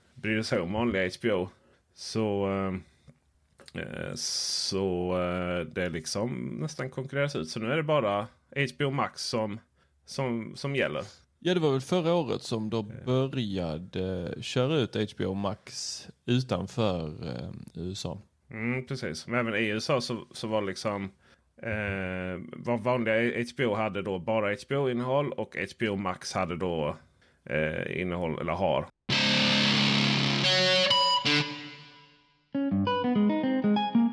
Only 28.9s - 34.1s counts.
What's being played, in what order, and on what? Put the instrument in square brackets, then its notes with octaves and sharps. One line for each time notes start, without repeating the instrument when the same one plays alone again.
[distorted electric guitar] C#2 C5
C#5 F#5
B5
D3
[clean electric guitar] C#4
G2
B4
B3
G#3
D#4
C4
G#3
G#5
A#3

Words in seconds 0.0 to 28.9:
brydde sig om vanliga HBO. Så... Eh, eh, Så eh, det liksom nästan konkurreras ut. Så nu är det bara HBO Max som, som, som gäller. Ja, det var väl förra året som de började köra ut HBO Max utanför eh, USA. Mm, precis. Men även i USA så, så var liksom eh, vad vanliga HBO hade då bara HBO-innehåll och HBO Max hade då eh, innehåll eller har